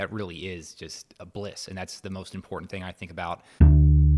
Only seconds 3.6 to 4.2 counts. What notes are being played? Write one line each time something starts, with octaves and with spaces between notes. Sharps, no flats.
D2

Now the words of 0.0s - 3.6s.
That really is just a bliss. And that's the most important thing I think about